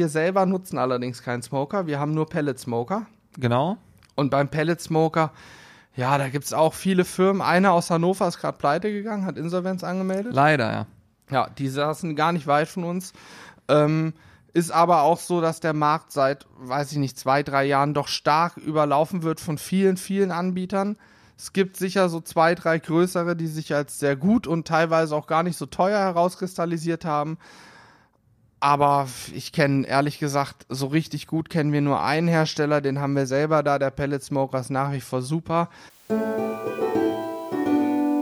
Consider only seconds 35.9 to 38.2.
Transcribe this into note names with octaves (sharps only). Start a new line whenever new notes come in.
A3 C#4
G4 B4
G4 B4
F#4 A4
E4 G4
D4 F#4
B3 D4